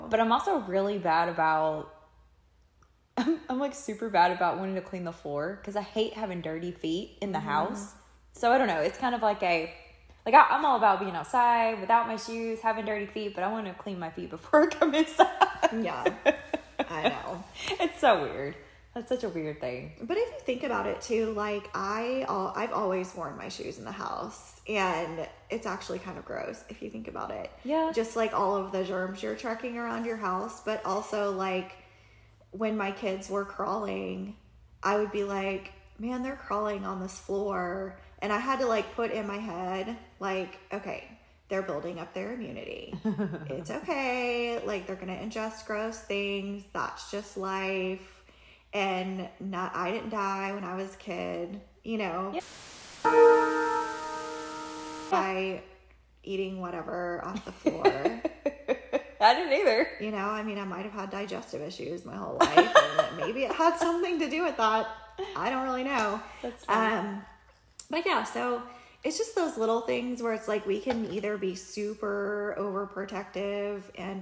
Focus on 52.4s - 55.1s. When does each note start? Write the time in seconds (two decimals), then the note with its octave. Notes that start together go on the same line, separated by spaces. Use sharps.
53.04 D#4 A4 A#4